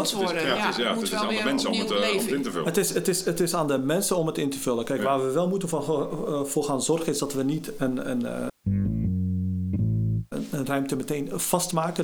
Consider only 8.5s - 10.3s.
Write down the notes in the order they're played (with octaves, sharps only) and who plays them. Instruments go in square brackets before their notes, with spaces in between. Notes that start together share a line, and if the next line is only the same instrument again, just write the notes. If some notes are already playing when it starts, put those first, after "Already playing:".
[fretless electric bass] G1 G2
A1 A2
F#2
G2
A1 A2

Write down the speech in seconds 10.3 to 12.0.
een ruimte meteen vastmaken.